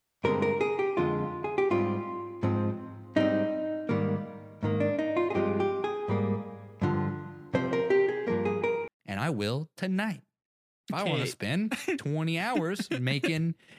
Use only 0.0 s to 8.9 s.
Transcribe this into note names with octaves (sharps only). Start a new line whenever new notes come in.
G2 D3 G#3 C4 A#4
A#4
G#4
G4
F2 D3 G#3 F4
G#4
G4
G#2 G3 C4 F4
G#2 F3 C4
G#2 G3 C4 D#4
G#2 D#3 G3 A#3
G#2 D#3 A#3
D4
D#4
F4
G#4
G2 F3 G#3 C4 G4
G4
G#4
G#2 G3 A#3
G2 D3 F3
C3 F3 C4 C5
A#4
G4
G#4
G2 F3 A#3 A#4
G#4
A#4